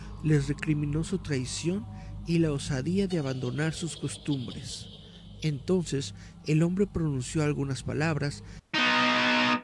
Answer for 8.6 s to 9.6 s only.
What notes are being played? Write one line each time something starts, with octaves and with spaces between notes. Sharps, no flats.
B3 D#4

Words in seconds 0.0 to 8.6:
les recriminó su traición y la osadía de abandonar sus costumbres. Entonces el hombre pronunció algunas palabras